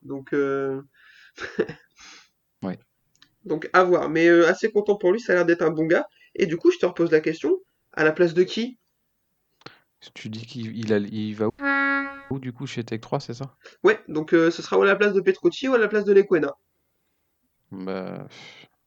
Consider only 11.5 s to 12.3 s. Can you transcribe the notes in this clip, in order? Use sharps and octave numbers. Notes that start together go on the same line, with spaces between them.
C#4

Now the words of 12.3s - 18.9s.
où du coup chez Tech 3, c'est ça? Ouais, donc euh, ce sera ou à la place de Petrucci ou à la place de Lequena. Bah,